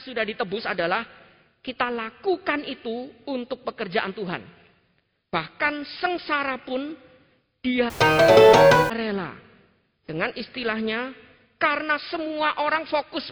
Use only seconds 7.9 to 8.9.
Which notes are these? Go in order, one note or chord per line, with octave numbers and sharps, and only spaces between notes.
D#3 D#4
E4
F#3 A3
A4
D#3 C#5
B4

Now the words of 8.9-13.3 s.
rela. Dengan istilahnya karena semua orang fokus